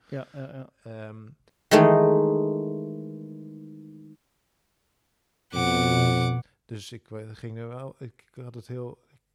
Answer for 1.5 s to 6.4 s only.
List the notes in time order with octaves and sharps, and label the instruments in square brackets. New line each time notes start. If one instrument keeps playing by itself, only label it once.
[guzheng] D#3 E3 G#3 A3 D#4 G#4
[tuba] F2 [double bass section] B2 [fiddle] F#5 D6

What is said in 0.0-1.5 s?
Ja, ja, ja. Ehm,